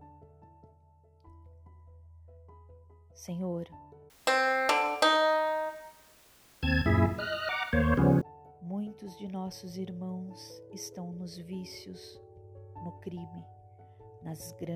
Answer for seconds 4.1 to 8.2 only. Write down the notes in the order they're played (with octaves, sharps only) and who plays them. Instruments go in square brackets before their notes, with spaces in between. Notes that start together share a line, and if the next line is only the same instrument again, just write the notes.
[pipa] C4
D3
D#4
[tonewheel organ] D#2 C4 A5 G#6
F#2 A#2 E4 G#4 E5
D#5 F6 F#6
F#5 A#5 D6
D#2 A#3 C5 C#5
C#3 F3 G3 B3 C#4